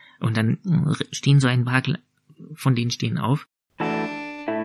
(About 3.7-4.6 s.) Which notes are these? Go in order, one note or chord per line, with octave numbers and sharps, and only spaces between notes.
E3 A3 D4 F#4 A4
A2 A3 E4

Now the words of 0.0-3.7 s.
Und dann äh, stehen so ein paar von denen stehen auf